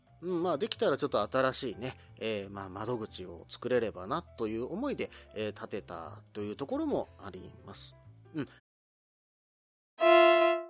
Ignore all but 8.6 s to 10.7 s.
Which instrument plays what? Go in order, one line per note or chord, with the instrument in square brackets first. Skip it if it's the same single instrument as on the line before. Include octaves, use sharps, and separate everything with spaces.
[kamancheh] F4 E5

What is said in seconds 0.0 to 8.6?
うん、まあできたらちょっと新しいね、えーまあ窓口を作れればなという思いで、えー立てたというところもあります。うん。